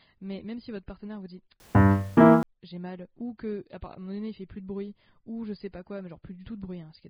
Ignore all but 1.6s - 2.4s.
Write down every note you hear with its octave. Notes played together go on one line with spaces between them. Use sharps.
G2
E3 A#3 E4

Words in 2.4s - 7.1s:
j'ai mal, ou que à un moment donné il fait plus de bruit, ou je sais pas quoi, mais genre plus du tout de bruit, hein, parce qu'il